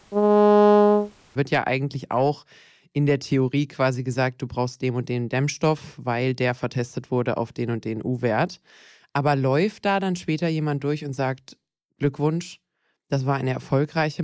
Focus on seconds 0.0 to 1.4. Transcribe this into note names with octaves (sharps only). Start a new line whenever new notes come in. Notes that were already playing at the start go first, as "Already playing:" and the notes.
G#3